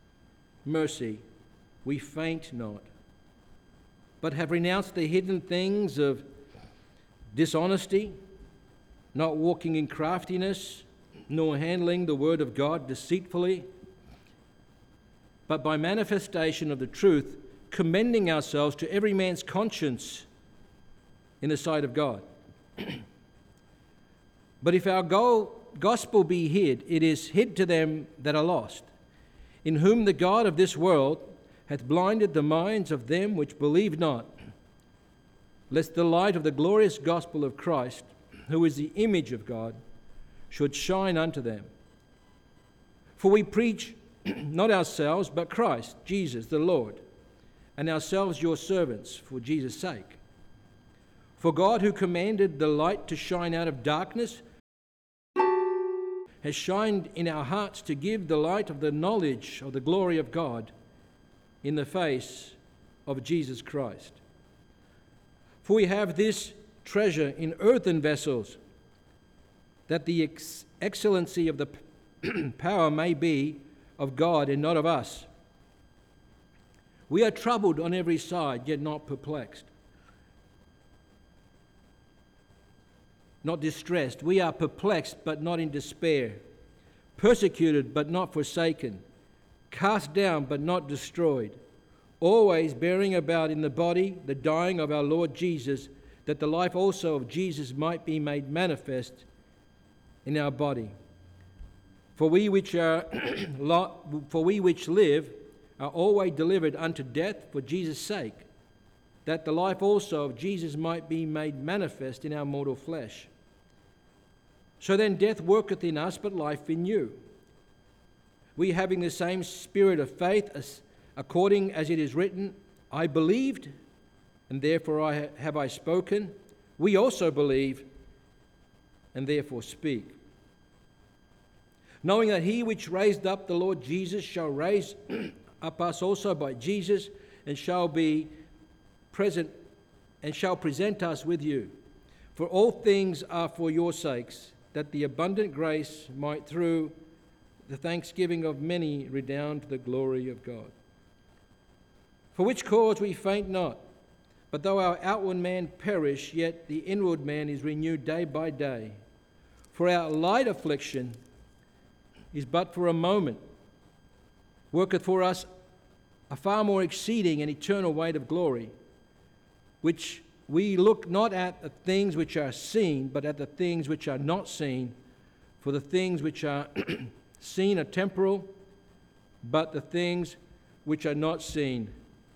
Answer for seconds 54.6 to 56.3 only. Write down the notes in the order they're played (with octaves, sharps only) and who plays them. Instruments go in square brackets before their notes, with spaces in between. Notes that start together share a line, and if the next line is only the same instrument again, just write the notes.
[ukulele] F#4 G4 A5